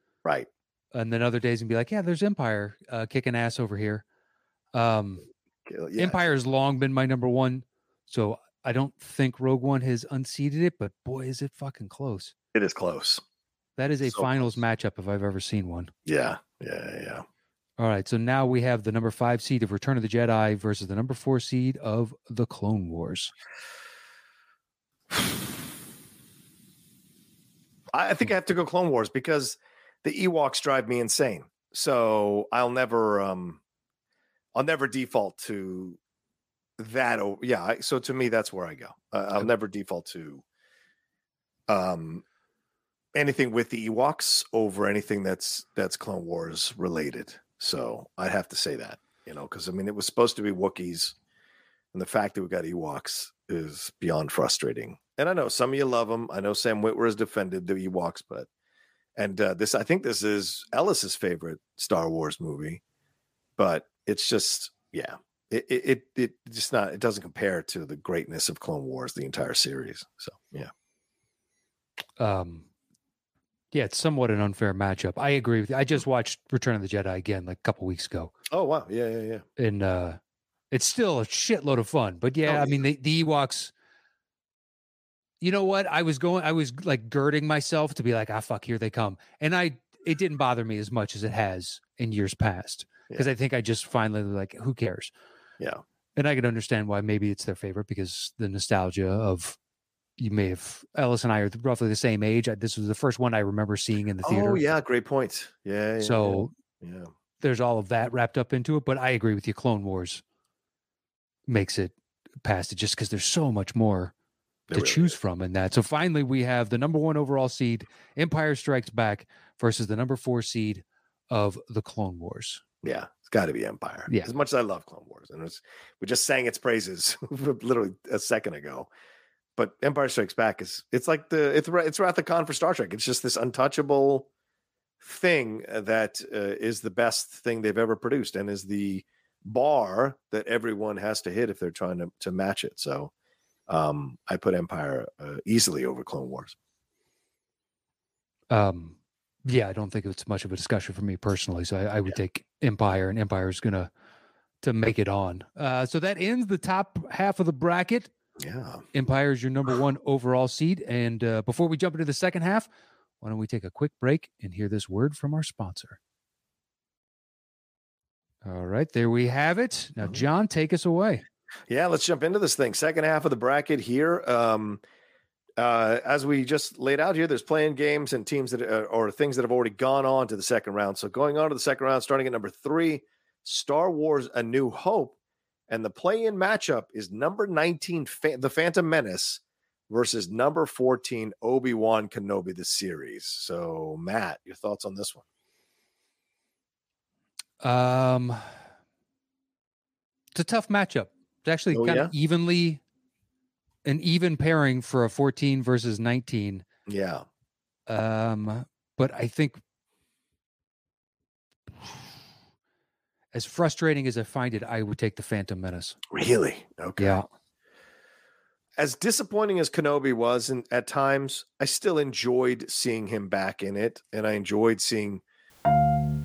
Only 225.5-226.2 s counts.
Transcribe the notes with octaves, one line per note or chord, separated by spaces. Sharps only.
D2 F5